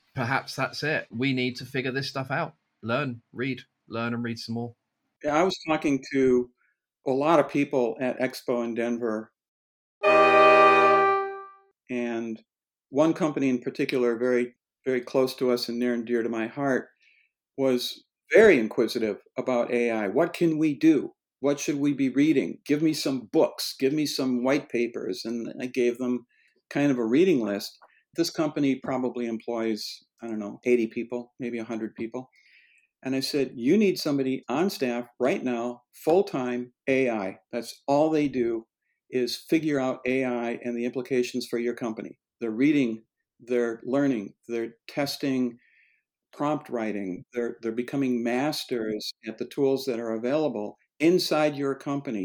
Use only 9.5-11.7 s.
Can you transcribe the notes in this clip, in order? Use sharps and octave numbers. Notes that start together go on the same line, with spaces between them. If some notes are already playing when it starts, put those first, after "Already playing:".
E2 G4 D5 D#5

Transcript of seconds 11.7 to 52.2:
and one company in particular, very, very close to us and near and dear to my heart, was very inquisitive about AI. What can we do? What should we be reading? Give me some books, give me some white papers. And I gave them kind of a reading list, this company probably employs, I don't know, 80 people, maybe 100 people. And I said, You need somebody on staff right now, full time AI. That's all they do is figure out AI and the implications for your company. They're reading, they're learning, they're testing prompt writing, they're, they're becoming masters at the tools that are available inside your company.